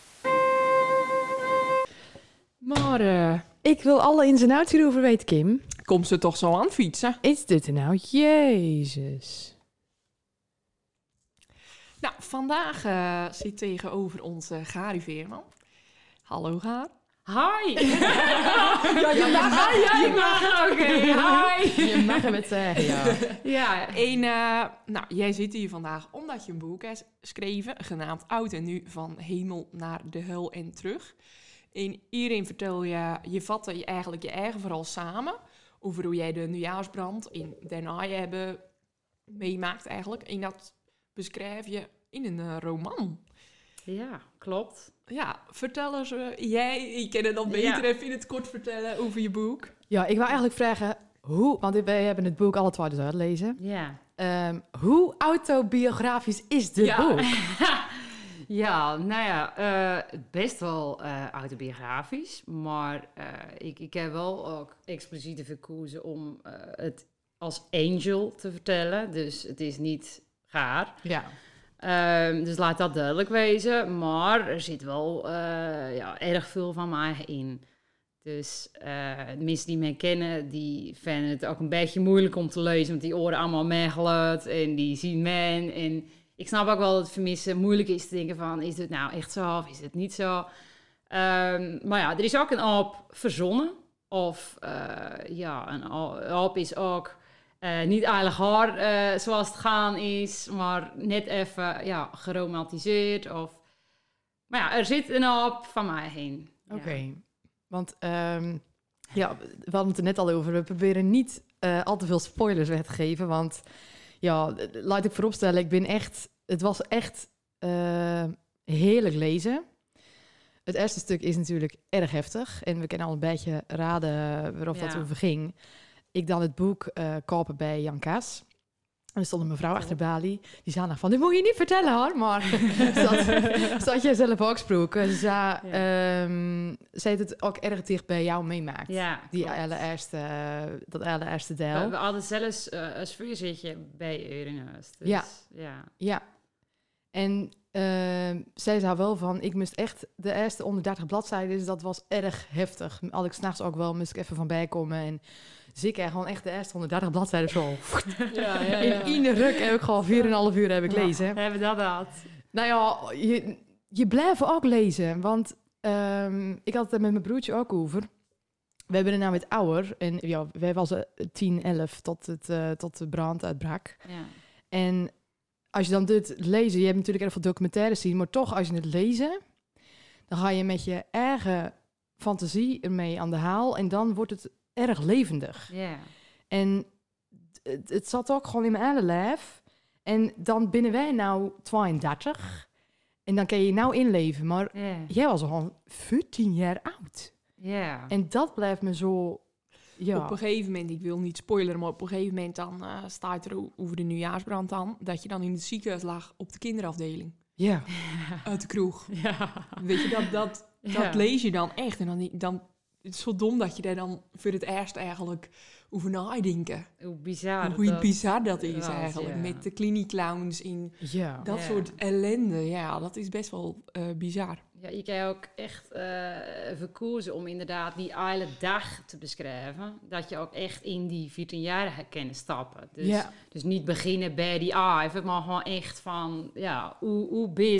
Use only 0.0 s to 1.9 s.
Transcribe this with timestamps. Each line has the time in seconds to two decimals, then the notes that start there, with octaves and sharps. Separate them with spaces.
0.25 C5
1.39 C5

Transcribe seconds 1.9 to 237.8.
Maar eh Ik wil alle ins en outs hierover weten, Kim. komt ze toch zo aan fietsen? Is dit er nou? Jezus. Nou, vandaag eh, zit tegenover ons eh Gary Veerman. Hallo Gaar. Hi! Ja, je mag, jij mag, oké, hi! je mag hem het zeggen, ja. Ja, En, eh, nou, jij zit hier vandaag omdat je een boek hebt geschreven, genaamd Oud en Nu, van hemel naar de hel en terug. En hierin vertel je, je vatte je eigenlijk je eigen verhaal samen, over hoe jij de nieuwjaarsbrand in Den Haag hebben meemaakt eigenlijk. En dat beschrijf je in een eh, roman. ja, klopt. Ja, vertel eens, eh, jij, ik ken het al beter, Ja. even in het kort vertellen over je boek. Ja, ik wou eigenlijk vragen, hoe, want wij hebben het boek alle twee dus uitlezen. Ja. Ehm, hoe autobiografisch is dit Ja. boek? Ja, nou ja, eh, best wel eh, autobiografisch. Maar eh, ik, ik heb wel ook expliciet verkozen om het als angel te vertellen. Dus het is niet gaar. Ja. Ehm, dus laat dat duidelijk wezen. Maar er zit wel ja, erg veel van mij in. Dus mensen die mij kennen, die vinden het ook een beetje moeilijk om te lezen. Want die oren allemaal meegeluid en die zien men. En ik snap ook wel dat het vermissen moeilijk is te denken van... is het nou echt zo of is het niet zo? Ehm, maar ja, er is ook een hoop verzonnen. Of eh, ja, een hoop is ook... eh, niet eigenlijk hard eh, zoals het gaan is, maar net even ja, geromantiseerd. Of... Maar ja, er zit een hoop van mij heen. Ja. Oké. Want ehm, ja, we hadden het er net al over. We proberen niet al te veel spoilers weg te geven. Want ja, laat ik vooropstellen, ik ben echt... Het was echt eh, heerlijk lezen. Het eerste stuk is natuurlijk erg heftig. En we kunnen al een beetje raden waarover dat Ja. over ging. Ik dan het boek eh kopen bij Jan Kaas. En er stond een mevrouw achter de balie. Die zei nog van, dit moet je niet vertellen hoor. Maar dat had jij zelf ook gesproken. Ze zei, ehm, het ook erg dicht bij jou meemaakt. Ja, Die allereerste, dat allereerste deel. we hadden zelfs eh, een sfeerzitje bij Eurenhuis. Dus, Ja. ja. Ja. En ehm, zij zei wel van, ik moest echt de eerste onder 30 bladzijden, dus dat was erg heftig. Als ik s'nachts ook wel, moest ik even van bijkomen. En dus ik heb gewoon echt de eerste 130 bladzijden zo. Ja, ja, In één ruk heb ik gewoon 4,5 uur heb ik lezen. Hebben dat gehad? Nou ja, je, je blijft ook lezen. Want ehm, ik had het met mijn broertje ook over. We hebben er nou met ouder. En ja, wij was eh, 10, 11 tot, het, eh, tot de brand uitbrak. Ja. En als je dan dit lezen, je hebt natuurlijk erg veel documentaires zien, maar toch als je het lezen, dan ga je met je eigen fantasie ermee aan de haal en dan wordt het erg levendig. Ja. En het, het zat ook gewoon in mijn eigen lijf. En dan binnen wij nou 32 en dan kan je je nou inleven, maar jij was al 14 jaar oud. Ja. En dat blijft me zo... Ja, Op een gegeven moment, ik wil niet spoileren, maar op een gegeven moment dan eh, staat er over de nieuwjaarsbrand dan, dat je dan in het ziekenhuis lag op de kinderafdeling. ja. Uit de kroeg. Ja. Weet je, dat, dat, Ja. dat lees je dan echt. En dan, dan, het is zo dom dat je daar dan voor het eerst eigenlijk over nadenken. Hoe bizar. Hoe dat- bizar dat is was, eigenlijk. ja. Met de kliniekclowns in ja. dat Ja. soort ellende. Ja, dat is best wel eh, bizar. Ja, je kan ook echt eh verkozen om inderdaad die hele dag te beschrijven. Dat je ook echt in die 14-jarige kan stappen. Dus, Ja. dus niet beginnen bij die A, maar gewoon echt van, ja, hoe, hoe ben je